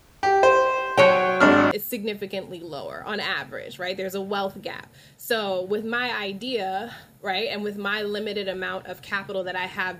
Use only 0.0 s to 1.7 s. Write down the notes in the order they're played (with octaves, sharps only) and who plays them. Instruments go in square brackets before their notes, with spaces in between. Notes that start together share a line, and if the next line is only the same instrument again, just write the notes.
[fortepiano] G4
C5
[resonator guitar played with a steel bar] F#3 C#5 G5
[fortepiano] G#1 D4 F6